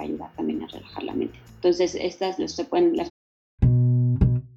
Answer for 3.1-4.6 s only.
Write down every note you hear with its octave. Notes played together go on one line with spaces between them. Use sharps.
B2
B2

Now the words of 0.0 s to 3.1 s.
ayudar también a relajar la mente. Entonces, estas las